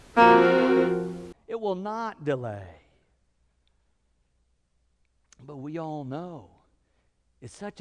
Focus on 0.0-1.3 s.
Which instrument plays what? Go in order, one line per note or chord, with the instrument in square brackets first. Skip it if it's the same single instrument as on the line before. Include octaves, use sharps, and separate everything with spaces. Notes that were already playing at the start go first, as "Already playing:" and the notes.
[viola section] F3 C4 F#4 A#4 [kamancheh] A#3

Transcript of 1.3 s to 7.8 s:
it will not delay. But we all know it's such